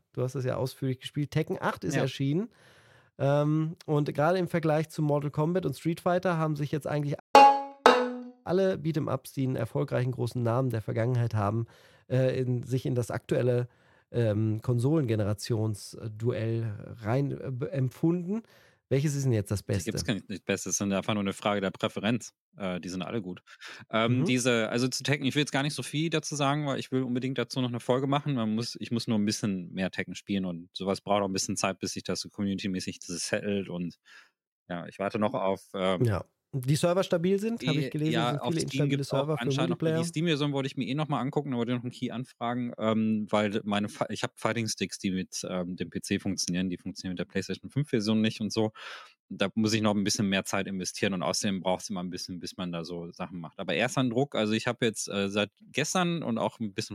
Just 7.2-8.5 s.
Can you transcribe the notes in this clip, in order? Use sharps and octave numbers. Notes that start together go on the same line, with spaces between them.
C#4
B3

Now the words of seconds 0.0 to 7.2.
Du hast das ja ausführlich gespielt. Tekken 8 ist Ja. erschienen. Ähm, und gerade im Vergleich zu Mortal Kombat und Street Fighter haben sich jetzt eigentlich